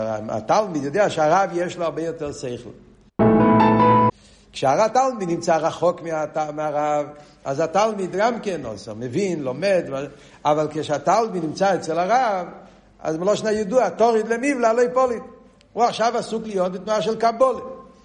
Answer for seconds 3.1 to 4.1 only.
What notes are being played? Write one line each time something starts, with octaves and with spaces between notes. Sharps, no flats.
B1 A2 E3 G#3 A3 A4
B3 B4
A4 A5
B4 B5